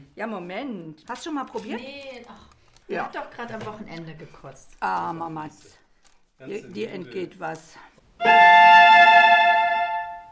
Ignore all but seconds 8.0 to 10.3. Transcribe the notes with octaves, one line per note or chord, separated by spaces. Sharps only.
F5 A5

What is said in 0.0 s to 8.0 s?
Ja, Moment. Hast du schon mal probiert? Nee, ach, ihr Ja. habt doch gerade am Wochenende gekotzt. Ah. Ganze Dir, dir entgeht was.